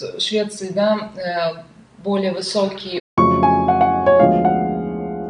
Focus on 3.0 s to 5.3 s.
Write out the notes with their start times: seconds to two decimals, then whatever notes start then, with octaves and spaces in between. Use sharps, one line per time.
3.17 F2 C#3 F#3 A3 C#4 C#6
3.43 G#5
3.68 F#5
3.81 F#5
4.06 C#5
4.19 D2 D3 F3 G#3 B3 F5
4.45 F#5